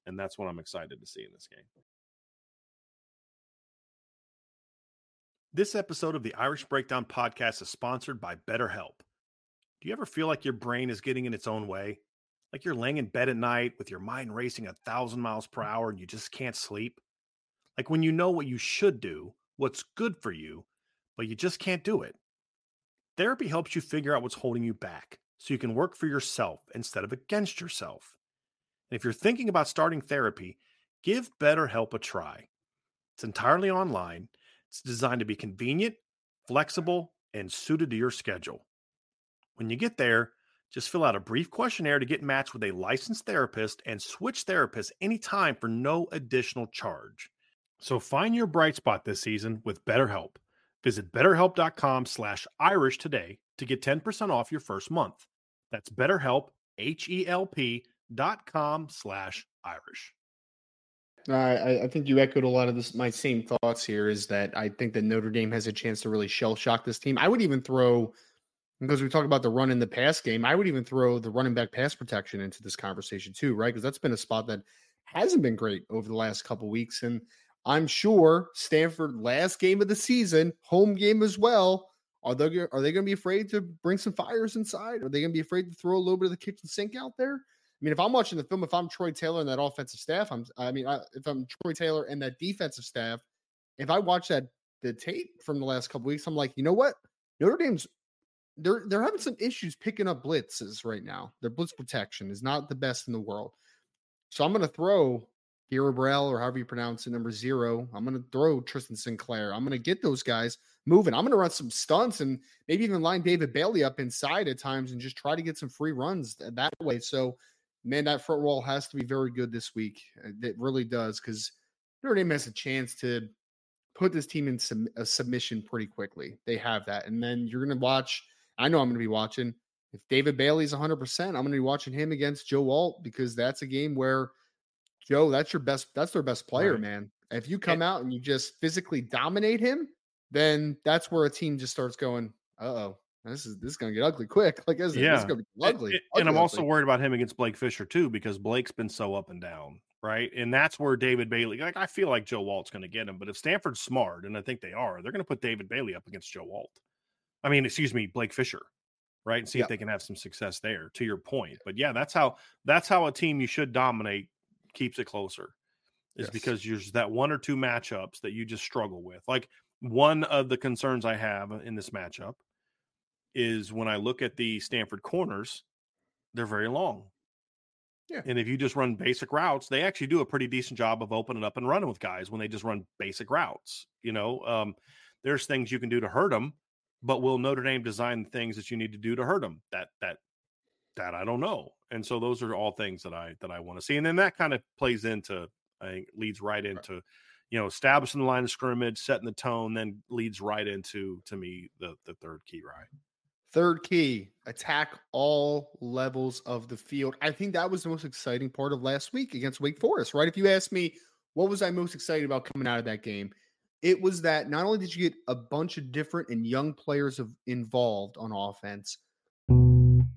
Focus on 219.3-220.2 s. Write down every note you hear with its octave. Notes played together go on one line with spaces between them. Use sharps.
D2 B2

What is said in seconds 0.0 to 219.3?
And that's what I'm excited to see in this game. This episode of the Irish Breakdown podcast is sponsored by BetterHelp. Do you ever feel like your brain is getting in its own way? Like you're laying in bed at night with your mind racing a thousand miles per hour and you just can't sleep? Like when you know what you should do, what's good for you, but you just can't do it? Therapy helps you figure out what's holding you back so you can work for yourself instead of against yourself. And if you're thinking about starting therapy, give BetterHelp a try. It's entirely online, it's designed to be convenient, flexible, and suited to your schedule. When you get there, just fill out a brief questionnaire to get matched with a licensed therapist and switch therapists anytime for no additional charge. So find your bright spot this season with BetterHelp. Visit betterhelp.com slash Irish today to get 10% off your first month. That's betterhelp, H-E-L-P dot com slash Irish. Uh, I, I think you echoed a lot of this. My same thoughts here is that I think that Notre Dame has a chance to really shell shock this team. I would even throw, because we talk about the run in the pass game, I would even throw the running back pass protection into this conversation too, right? Because that's been a spot that hasn't been great over the last couple weeks. And I'm sure Stanford last game of the season, home game as well. Are they are they going to be afraid to bring some fires inside? Are they going to be afraid to throw a little bit of the kitchen sink out there? I mean, if I'm watching the film, if I'm Troy Taylor and that offensive staff, I'm I mean, I, if I'm Troy Taylor and that defensive staff, if I watch that the tape from the last couple weeks, I'm like, you know what? Notre Dame's they're they're having some issues picking up blitzes right now. Their blitz protection is not the best in the world. So I'm going to throw Hero Burrell or however you pronounce it, number zero. I'm going to throw Tristan Sinclair. I'm going to get those guys moving. I'm going to run some stunts and maybe even line David Bailey up inside at times and just try to get some free runs that way. So, man, that front wall has to be very good this week. Uh, it really does because Notre Dame has a chance to put this team in a submission pretty quickly. They have that. And then you're going to watch. I know I'm going to be watching. If David Bailey's 100%, I'm going to be watching him against Joe Alt because that's a game where– Joe, that's your best. That's their best player, right. man. If you come and, out and you just physically dominate him, then that's where a team just starts going. Uh oh, this is this is going to get ugly quick. Like this, yeah. this is going to be ugly. And, ugly, and I'm also worried about him against Blake Fisher too because Blake's been so up and down, right? And that's where David Bailey. Like I feel like Joe Alt's going to get him, but if Stanford's smart, and I think they are, they're going to put David Bailey up against Joe Alt. I mean, excuse me, Blake Fisher right and see if they can have some success there to your point but yeah that's how that's how a team you should dominate keeps it closer is yes. because there's that one or two matchups that you just struggle with. Like one of the concerns I have in this matchup is when I look at the Stanford corners, they're very long. Yeah. And if you just run basic routes, they actually do a pretty decent job of opening up and running with guys when they just run basic routes. You know, um, there's things you can do to hurt them, but will Notre Dame design things that you need to do to hurt them? That that that I don't know. And so those are all things that I that I want to see. And then that kind of plays into I think leads right into, you know, establishing the line of scrimmage, setting the tone, then leads right into to me the the third key, right? Third key, attack all levels of the field. I think that was the most exciting part of last week against Wake Forest, right? If you ask me, what was I most excited about coming out of that game? It was that not only did you get a bunch of different and young players of, involved on offense,